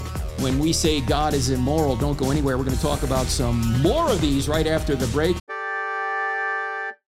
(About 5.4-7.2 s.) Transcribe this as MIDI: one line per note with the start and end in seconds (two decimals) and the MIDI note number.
5.49 6.90 67
5.49 6.90 69
5.49 6.90 74
5.49 6.90 79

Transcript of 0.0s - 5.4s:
when we say God is immoral. Don't go anywhere. We're going to talk about some more of these right after the break.